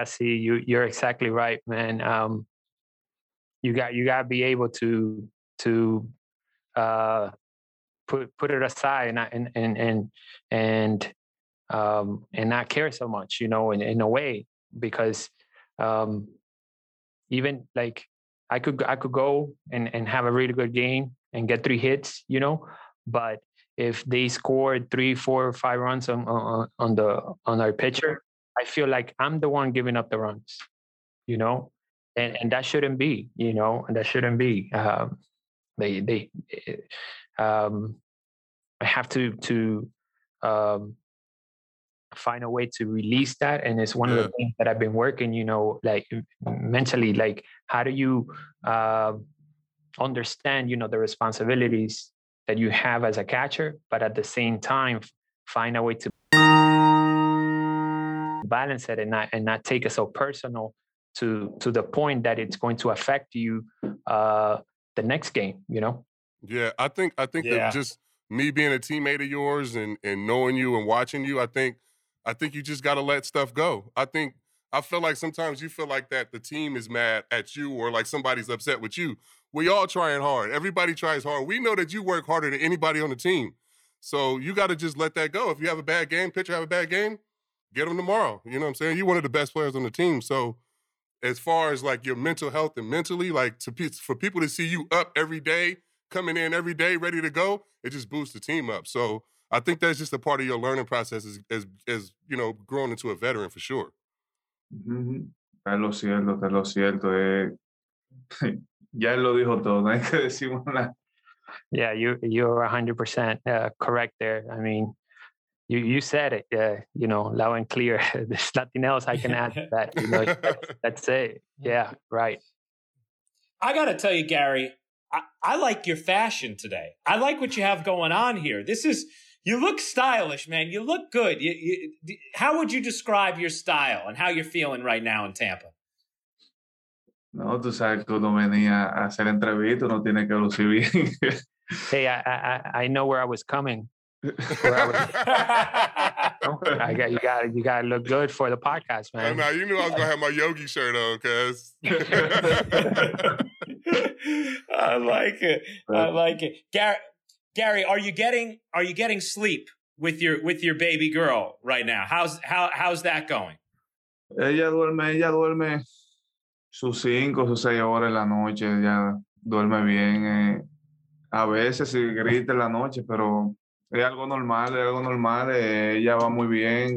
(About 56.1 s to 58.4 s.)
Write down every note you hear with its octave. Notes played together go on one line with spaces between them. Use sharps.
D#3 A#5 D#6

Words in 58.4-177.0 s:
balance it and not and not take it so personal to to the point that it's going to affect you uh the next game you know yeah i think i think yeah. that just me being a teammate of yours and and knowing you and watching you i think I think you just got to let stuff go. I think I feel like sometimes you feel like that the team is mad at you or like somebody's upset with you. We all trying hard. Everybody tries hard. We know that you work harder than anybody on the team. So you got to just let that go. If you have a bad game, pitcher have a bad game, get them tomorrow. You know what I'm saying? You're one of the best players on the team. So as far as like your mental health and mentally, like to for people to see you up every day, coming in every day, ready to go, it just boosts the team up. So I think that's just a part of your learning process as as, as you know, growing into a veteran for sure. Mm-hmm. Es lo cierto, es lo cierto. Eh, ya él lo dijo todo, no hay que decir nada. Yeah, you you're 100% uh, correct there. I mean, you you said it, uh, you know, loud and clear. There's nothing else I can add to that. You know, that's, that's it. Yeah, right. I got to tell you, Gary, I, I like your fashion today. I like what you have going on here. This is you look stylish, man. You look good. You, you, how would you describe your style and how you're feeling right now in Tampa? No, tú sabes que uno venía a hacer entrevista, uno tiene que lucir bien. hey, I, I, I know where I was coming. Where I, was, I got you. Got you. Got to look good for the podcast, man. Oh, now you knew I was gonna have my yogi shirt on, cuz. I like it. I like it, Gary. Gary, are you getting are you getting sleep with your with your baby girl right now? How's how how's that going? Ella duerme, ella duerme sus cinco, sus seis horas en la noche, ella duerme bien. Eh, a veces sí grita en la noche, pero es algo normal, es algo normal. Eh, ella va muy bien,